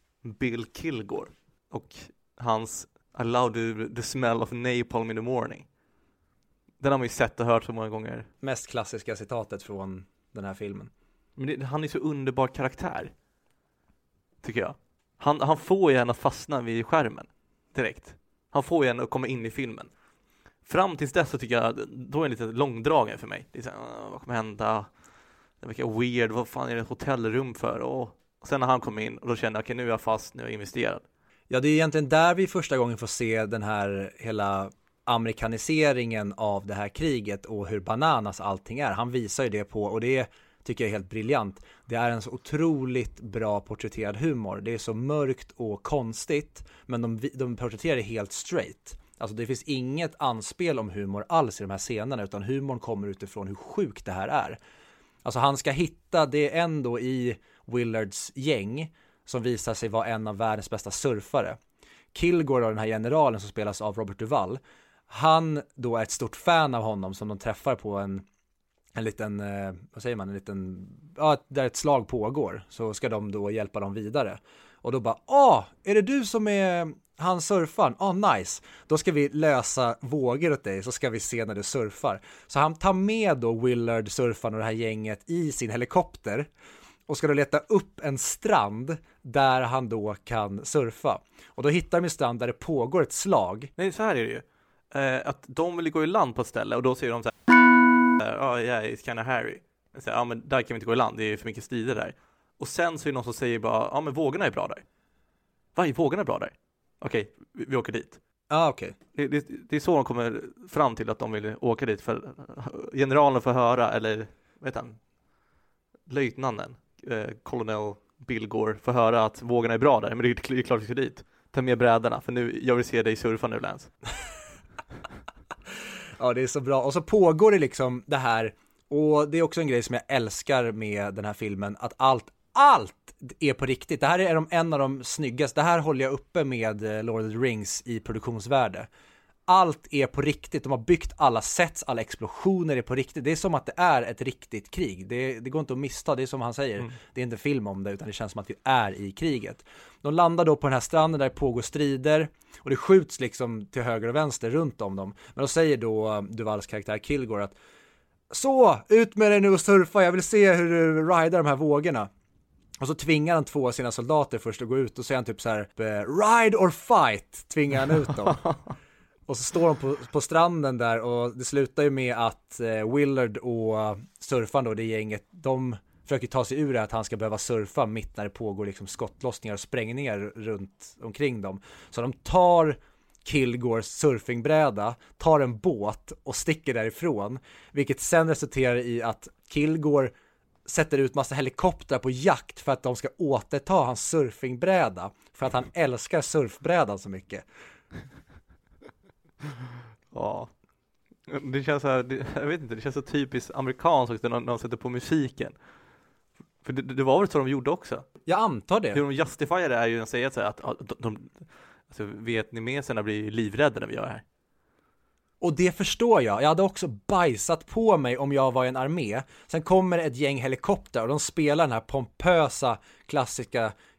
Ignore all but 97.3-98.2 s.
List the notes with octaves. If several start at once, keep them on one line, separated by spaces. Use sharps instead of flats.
B3 E4 B5 F#6 C#7